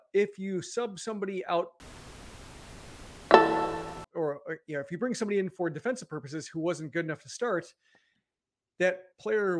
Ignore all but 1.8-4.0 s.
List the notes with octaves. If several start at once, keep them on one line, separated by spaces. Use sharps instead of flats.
E3 A4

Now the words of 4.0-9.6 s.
or, or, you know, if you bring somebody in for defensive purposes who wasn't good enough to start, that player